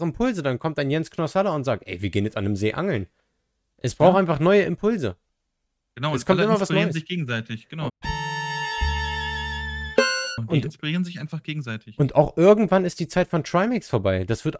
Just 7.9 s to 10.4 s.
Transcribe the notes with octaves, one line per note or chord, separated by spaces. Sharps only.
D3 E3 A4 A#5 A6
D2 G#3
C5 F6 F#6